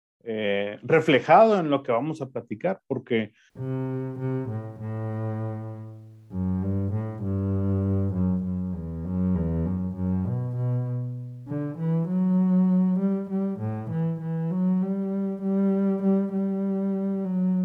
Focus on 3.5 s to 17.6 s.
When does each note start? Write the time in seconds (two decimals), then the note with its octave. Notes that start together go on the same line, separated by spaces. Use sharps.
3.58 C3
4.19 C3
4.49 A2
4.80 A2
6.31 F#2
6.62 G2
6.93 A2
7.23 G2
8.14 F#2
8.44 F#2
8.74 E2
9.05 F#2
9.35 E2
9.65 F#2
9.96 F#2
10.26 B2
10.56 B2
11.47 D3
11.78 E3
12.08 F#3
12.99 G3
13.30 G3
13.60 A2
13.91 E3
14.20 E3
14.51 F#3
14.81 G3
15.42 G3
16.03 G3
16.33 G3
17.25 F#3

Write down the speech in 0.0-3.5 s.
eh, reflejado en lo que vamos a platicar, porque